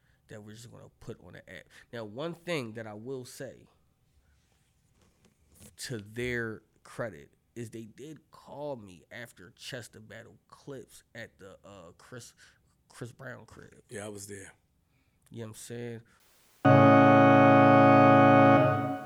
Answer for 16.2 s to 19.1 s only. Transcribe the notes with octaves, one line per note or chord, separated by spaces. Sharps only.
A2 C#3 C#4 D#5 F#5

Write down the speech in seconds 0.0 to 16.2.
that we're just gonna put on the app. Now, one thing that I will say to their credit is they did call me after Chess to battle clips at the uh, Chris Chris Brown crib. Yeah, I was there. You know what I'm saying?